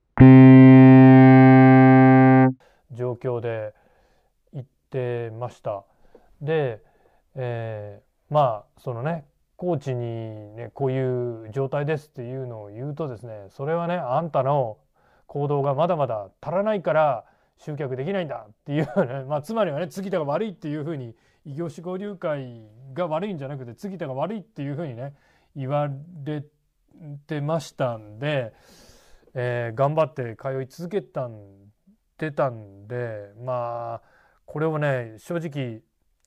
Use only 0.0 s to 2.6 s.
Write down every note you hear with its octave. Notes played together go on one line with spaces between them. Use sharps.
C3 C4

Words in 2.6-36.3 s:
状況で行ってました。で、えー、まあそのねコーチにね、こういう状態ですっていうのを言うとですね、それはね、あんたの行動がまだまだ足らないから集客できないんだっていうね、 まあ、つまりはね、杉田が悪いっていうふうに、異業種交流会が悪いんじゃなくて、杉田が悪いっていうふうにね、言われてましたんで、えー、頑張って通い続けたんでたんでまあこれをね正直